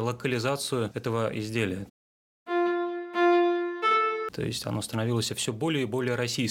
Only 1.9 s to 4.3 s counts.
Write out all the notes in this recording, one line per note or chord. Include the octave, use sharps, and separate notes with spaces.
F4
F4
A4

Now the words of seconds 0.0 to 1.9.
локализацию этого изделия.